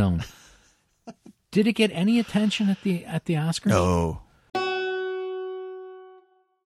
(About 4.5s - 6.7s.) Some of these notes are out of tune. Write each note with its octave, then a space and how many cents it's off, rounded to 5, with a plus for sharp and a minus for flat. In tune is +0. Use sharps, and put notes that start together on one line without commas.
F#4 +20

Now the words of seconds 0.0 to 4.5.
film. Did it get any attention at the at the Oscars? No,